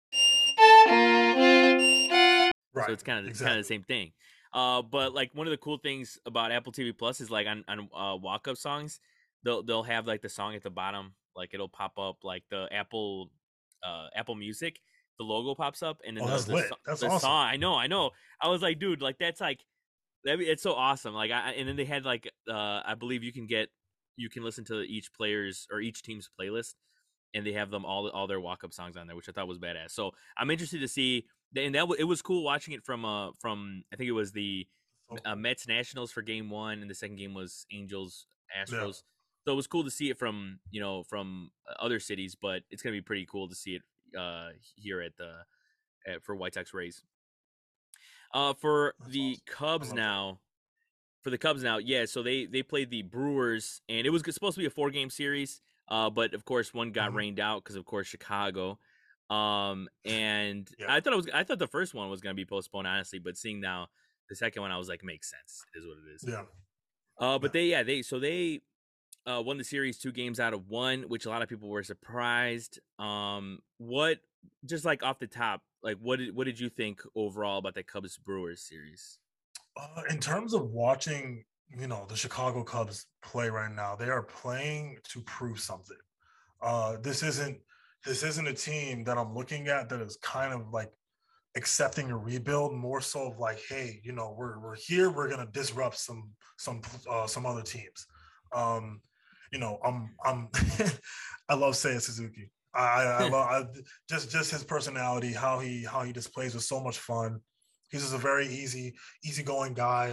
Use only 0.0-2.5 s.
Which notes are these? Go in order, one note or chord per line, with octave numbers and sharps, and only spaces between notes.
F7
A4 A5
A#3 F4
C4 F4
F7
F4 F#5